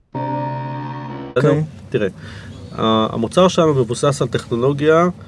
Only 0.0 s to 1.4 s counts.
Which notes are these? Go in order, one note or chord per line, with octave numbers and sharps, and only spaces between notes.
D2 C3 D4 A#5
C#2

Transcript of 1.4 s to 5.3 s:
אוקיי. תראה, המוצר שלנו מבוסס על טכנולוגיה